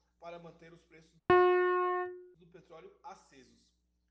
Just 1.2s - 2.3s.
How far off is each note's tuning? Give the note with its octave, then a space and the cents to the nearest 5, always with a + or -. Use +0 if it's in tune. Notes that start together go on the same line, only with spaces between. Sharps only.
F#4 -45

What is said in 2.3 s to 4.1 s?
do petróleo acesos.